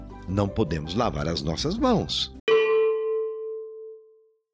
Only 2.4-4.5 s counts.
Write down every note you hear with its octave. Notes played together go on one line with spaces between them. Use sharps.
A4 C6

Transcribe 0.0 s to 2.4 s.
não podemos lavar as nossas mãos.